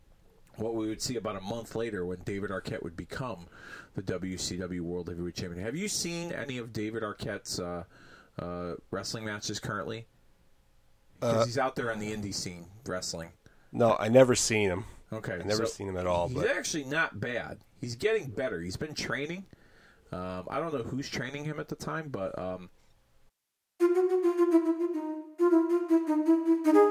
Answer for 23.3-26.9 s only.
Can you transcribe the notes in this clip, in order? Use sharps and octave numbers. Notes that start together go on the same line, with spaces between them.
F4
F#4
F#4
F4
F4
E4
E4
F4
D#4
F4
E4
F4
E4
D#4
E4
E4
D#4
G#4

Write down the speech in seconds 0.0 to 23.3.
what we would see about a month later when David Arquette would become the WCW World Heavyweight Champion. Have you seen any of David Arquette's uh, uh, wrestling matches currently? Because he's out there on the indie scene wrestling. No, I never seen him. Okay, I never so- seen him at all. He's But actually not bad. He's getting better. He's been training. Um, I don't know who's training him at the time, but um,